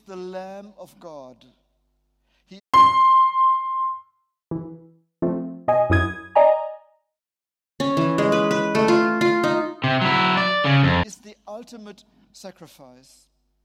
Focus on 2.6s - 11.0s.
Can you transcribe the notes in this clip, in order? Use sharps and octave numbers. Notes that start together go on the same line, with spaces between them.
C6
E3
F3 A3 C4
B2 D#5 G#5
F#2 F#3 E4 D#6 G#6
D5 D#5 G#5 A#5
C#4
E3
G#3
B4
B4
A3
F4
F4
D#4
C3
F#3 E4
D5
C#3
F2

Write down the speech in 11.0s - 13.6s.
is the ultimate sacrifice.